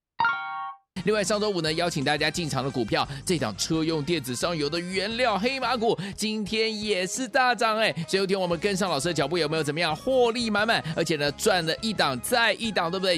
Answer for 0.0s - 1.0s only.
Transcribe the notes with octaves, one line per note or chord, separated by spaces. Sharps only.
G5 A#5 C#6 F6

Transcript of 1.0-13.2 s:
另外，上周五呢邀请大家进场的股票，这档车用电子上游的原料黑马股，今天也是大涨哎，所以有天我们跟上老师的脚步，有没有怎么样获利满满？而且呢，赚了一档再一档，对不对？